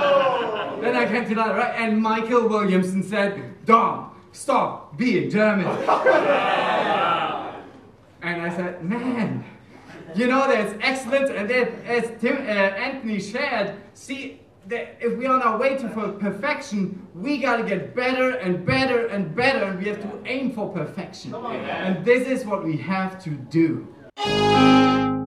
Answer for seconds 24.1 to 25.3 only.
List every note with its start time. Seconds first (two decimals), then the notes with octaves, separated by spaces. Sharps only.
24.21 G#1 G#4
24.53 C4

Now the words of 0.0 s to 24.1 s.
then I came to London, right? And Michael Williamson said, Dom, stop being German. And I said, man, you know, that's excellent. And then, as Tim, uh, Anthony shared, see, that if we're on our way to for perfection, we got to get better and better and better, and we have to aim for perfection. And this is what we have to do,